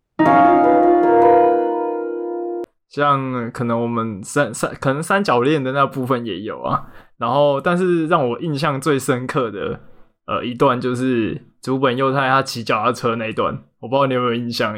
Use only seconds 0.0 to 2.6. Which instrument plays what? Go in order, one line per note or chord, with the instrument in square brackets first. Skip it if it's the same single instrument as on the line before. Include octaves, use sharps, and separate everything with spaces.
[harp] D#4
[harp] C#4 [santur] F5
[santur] F4
B4
F4
A#3
B4